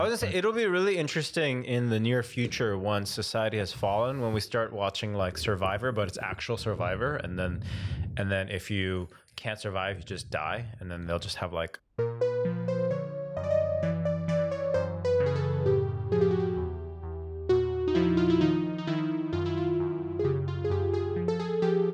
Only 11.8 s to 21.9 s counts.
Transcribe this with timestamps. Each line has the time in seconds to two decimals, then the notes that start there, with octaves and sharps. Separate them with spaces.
11.98 A#2 A#4
12.21 B4
12.45 F3
12.68 C5
12.91 D3 C#5
13.37 F#2 D#5
13.44 D5
13.51 D#5
13.83 E3 D5
14.05 D5
14.28 E3 D5
14.51 C#5
14.74 F#2 C5
15.05 B4
15.20 C#3
15.26 G#4
15.36 A4
15.66 A2 G4
16.12 F3 G#4
16.21 G4
16.31 F#4
16.40 G4
16.57 E2
17.03 E2
17.49 A#2 F#4
17.88 D#4
17.95 F3 E4
18.17 F4
18.30 E4
18.41 D#3 D#4
18.78 D#4
18.87 D#3 E4
19.33 F#2 F4
19.46 E4
19.57 F4
19.79 F#2
20.19 G#4
20.24 C#3 G4
20.48 F4
20.64 G#4
20.70 F#2 G4
20.93 G#4
21.16 F3
21.28 A4
21.40 G#4
21.62 F3 G4